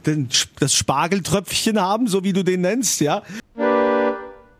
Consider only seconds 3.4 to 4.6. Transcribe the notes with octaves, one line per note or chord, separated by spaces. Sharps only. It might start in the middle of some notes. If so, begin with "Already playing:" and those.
A#3 D4 G4 B4